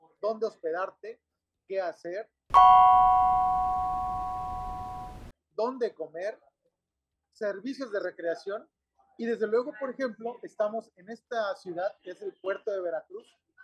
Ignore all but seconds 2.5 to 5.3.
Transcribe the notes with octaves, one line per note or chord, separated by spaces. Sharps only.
F#5 B5 C#6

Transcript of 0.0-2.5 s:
dónde hospedarte, qué hacer,